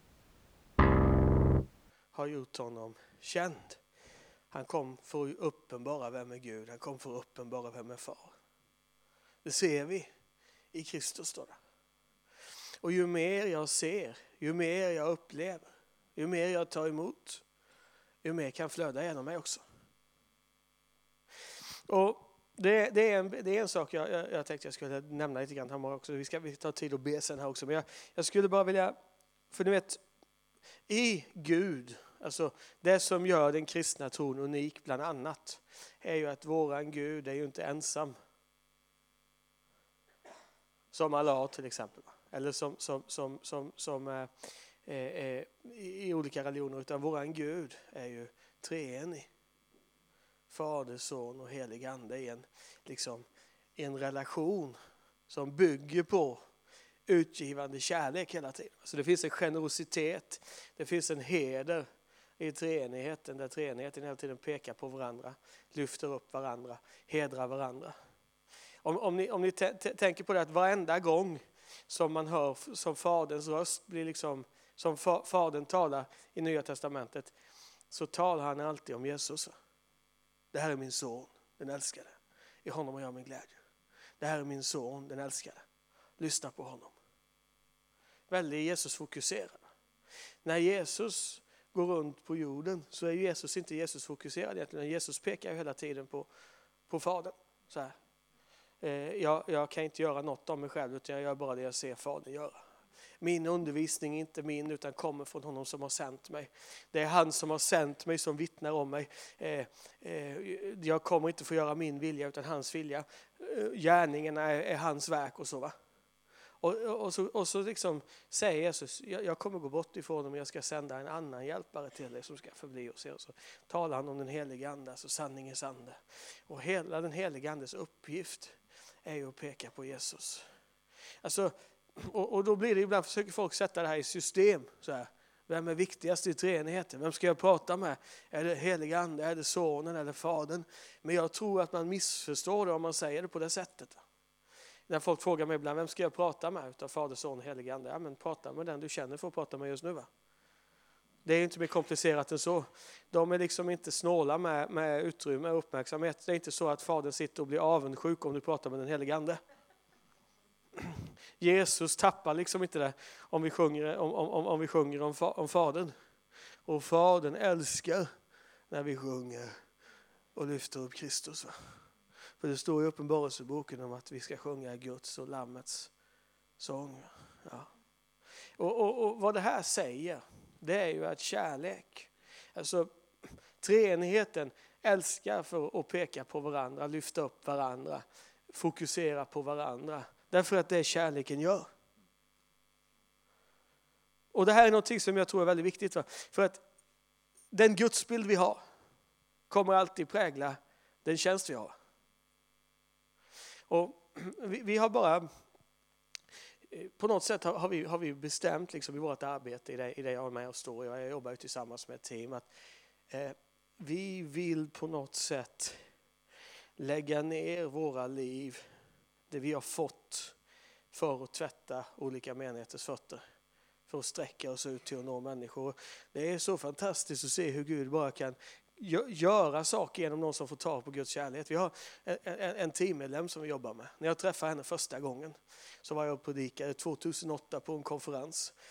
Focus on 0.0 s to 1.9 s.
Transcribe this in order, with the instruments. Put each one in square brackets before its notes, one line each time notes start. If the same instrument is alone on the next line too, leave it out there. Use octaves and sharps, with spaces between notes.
[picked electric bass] F1 C2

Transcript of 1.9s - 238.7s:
har gjort honom känd. Han kom för att uppenbara vem är Gud, han kom för att uppenbara vem är far. Det ser vi i Kristus. Då. Och ju mer jag ser, ju mer jag upplever, ju mer jag tar emot, ju mer kan flöda genom mig också. Och det, det, är en, det är en sak jag, jag, jag tänkte jag skulle nämna lite grann här också. Vi ska vi tar tid att be sen här också. Men jag, jag skulle bara vilja, för ni vet, i Gud, alltså det som gör den kristna tron unik bland annat, är ju att våran Gud är ju inte ensam. Som Allah till exempel, eller som, som, som, som, som eh, eh, i olika religioner, utan våran Gud är ju treenig. Fader, Son och helig Ande i en, liksom, en relation som bygger på utgivande kärlek hela tiden. Så det finns en generositet, det finns en heder i treenigheten där treenigheten hela tiden pekar på varandra, lyfter upp varandra, hedrar varandra. Om, om ni, om ni tänker på det att varenda gång som man hör som Faderns röst blir liksom, som Fadern talar i Nya Testamentet, så talar han alltid om Jesus. Det här är min son, den älskade. I honom har jag min glädje. Det här är min son, den älskade. Lyssna på honom. Väldigt Jesus fokuserad. När Jesus går runt på jorden så är Jesus inte Jesus fokuserad egentligen. Jesus pekar hela tiden på, på Fadern. Så här. Eh, jag, jag, kan inte göra något av mig själv utan jag gör bara det jag ser Fadern göra. Min undervisning är inte min utan kommer från honom som har sänt mig. Det är han som har sänt mig som vittnar om mig. Eh, eh, jag kommer inte få göra min vilja utan hans vilja. Eh, gärningarna är hans verk och så. Va? Och, och, så, och så liksom säger Jesus, jag, jag kommer gå bort ifrån dem och jag ska sända en annan hjälpare till er som ska förbli hos er. Och så talar han om den helige Ande, alltså sanningens ande. Och hela den helige Andes uppgift är ju att peka på Jesus. Alltså, och, och, då blir det ibland, försöker folk sätta det här i system. Så här. Vem är viktigast i treenigheten? Vem ska jag prata med? Är det heliga ande, är det sonen eller fadern? Men jag tror att man missförstår det om man säger det på det sättet. När folk frågar mig ibland, vem ska jag prata med utav Fader, Son och Helige Ande? Ja, men prata med den du känner för att prata med just nu. Va? Det är inte mer komplicerat än så. De är liksom inte snåla med, med utrymme och uppmärksamhet. Det är inte så att Fadern sitter och blir avundsjuk om du pratar med den helige Ande. Jesus tappar liksom inte det om vi sjunger om, om, om, vi sjunger om, om Fadern. Och Fadern älskar när vi sjunger och lyfter upp Kristus. För det står i Uppenbarelseboken om att vi ska sjunga Guds och Lammets sång. Ja. Och, och, och, vad det här säger, det är ju att kärlek, alltså treenigheten älskar för att peka på varandra, lyfta upp varandra, fokusera på varandra. Därför att det är kärleken gör. Och det här är något som jag tror är väldigt viktigt. Va? För att den gudsbild vi har kommer alltid prägla den tjänst vi har. Och vi, vi har bara på något sätt har vi, har vi bestämt liksom i vårt arbete, i det, i det jag är med och står jag jobbar ju tillsammans med ett team, att eh, vi vill på något sätt lägga ner våra liv, det vi har fått för att tvätta olika menigheters fötter för att sträcka oss ut till att nå människor. Det är så fantastiskt att se hur Gud bara kan göra saker genom någon som får tag på Guds kärlek. Vi har en, en, en teammedlem som vi jobbar med. När jag träffade henne första gången så var jag och predikade 2008 på en konferens.